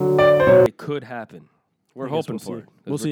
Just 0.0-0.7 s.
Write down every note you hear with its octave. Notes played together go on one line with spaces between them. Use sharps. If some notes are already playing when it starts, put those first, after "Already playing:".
Already playing: D3 F#3
D5
C5
B2 F#3 C#5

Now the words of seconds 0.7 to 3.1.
It could happen. We're hoping we'll for see. it. We'll we're see.